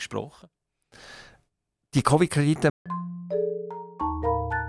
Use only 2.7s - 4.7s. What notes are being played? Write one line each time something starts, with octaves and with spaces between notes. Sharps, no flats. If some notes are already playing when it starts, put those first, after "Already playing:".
F3 C6
G#4 A4 D5
A#5
D#2 D#4 A5 A#5 C#6
A2 A#4 F5 A#5 B5
A5 A#5 F#6 A6